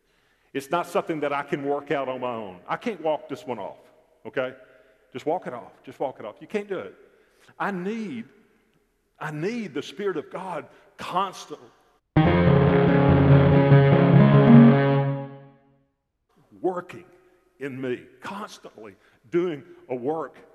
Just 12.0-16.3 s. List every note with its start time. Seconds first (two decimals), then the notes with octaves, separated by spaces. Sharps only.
12.17 D#3
12.26 F2 F3
12.47 C#3
12.68 C#3
12.88 C#3
13.09 F2
13.30 C#3
13.51 C#3
13.71 C#3
13.92 C#3 F3
14.14 C#3
14.20 G#3
14.33 C#3
14.47 A#3
14.54 C#3